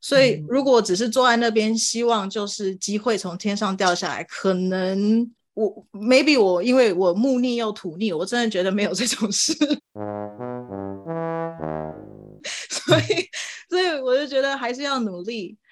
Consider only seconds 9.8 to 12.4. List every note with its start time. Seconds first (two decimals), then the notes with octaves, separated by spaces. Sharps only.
9.96 G#2
10.39 B2
10.69 G2
11.06 E3
11.59 D#2
11.93 G#1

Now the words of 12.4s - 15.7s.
所以，所以我就觉得还是要努力。